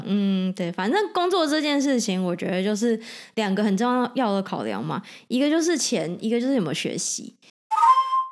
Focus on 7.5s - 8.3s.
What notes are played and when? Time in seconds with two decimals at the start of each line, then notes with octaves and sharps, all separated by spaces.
7.71 A5
7.76 D#6
7.81 A#5
7.86 C6